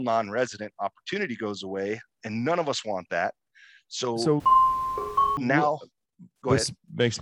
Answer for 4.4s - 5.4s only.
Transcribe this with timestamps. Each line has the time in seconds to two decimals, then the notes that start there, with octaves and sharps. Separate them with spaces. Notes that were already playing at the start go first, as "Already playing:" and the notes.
4.46 C6
4.98 G#4
5.17 C#6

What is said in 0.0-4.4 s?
non-resident opportunity goes away, and none of us want that. So, so